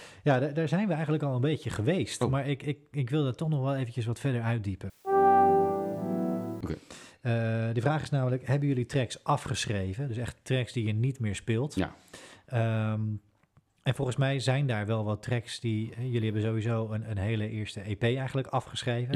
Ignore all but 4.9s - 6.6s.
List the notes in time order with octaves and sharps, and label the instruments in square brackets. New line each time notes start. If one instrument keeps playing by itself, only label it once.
[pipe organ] F#2 E3 B3 D4 [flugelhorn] G4
[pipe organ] A2 E3 G3 D4
A2 F#3 B3 E4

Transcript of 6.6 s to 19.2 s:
Eh, de vraag is namelijk, hebben jullie tracks afgeschreven? Dus echt tracks die je niet meer speelt? Ja. Ehm, en volgens mij zijn daar wel wat tracks die... eh, Jullie hebben sowieso een, een hele eerste EP eigenlijk afgeschreven.